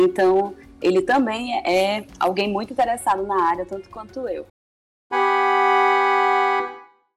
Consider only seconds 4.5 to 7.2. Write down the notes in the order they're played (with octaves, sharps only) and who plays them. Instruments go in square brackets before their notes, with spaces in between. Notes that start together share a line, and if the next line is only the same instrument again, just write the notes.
[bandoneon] B3 G4 F#5 G#5 B5